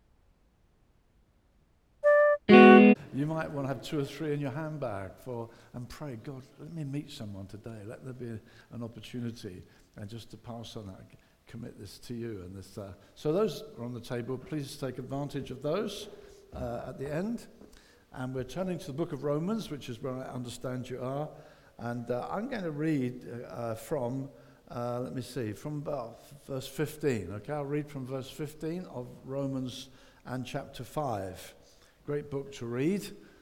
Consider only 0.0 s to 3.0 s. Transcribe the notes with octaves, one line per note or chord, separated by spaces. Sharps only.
D5
G#3 B3 F#4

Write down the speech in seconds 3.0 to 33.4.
you might want to have two or three in your handbag for, and pray, God, let me meet someone today. Let there be an opportunity, and just to pass on that, commit this to you. And this, uh, so those are on the table. Please take advantage of those uh, at the end. And we're turning to the book of Romans, which is where I understand you are. And uh, I'm going to read uh, from, uh, let me see, from verse 15. Okay, I'll read from verse 15 of Romans and chapter 5. Great book to read,